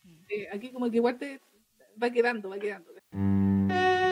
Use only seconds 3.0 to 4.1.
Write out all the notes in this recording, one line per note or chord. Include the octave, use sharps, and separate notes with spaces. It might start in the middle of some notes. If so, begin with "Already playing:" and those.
G2
F#4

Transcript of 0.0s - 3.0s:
eh, aquí como que igual te va quedando, va quedando.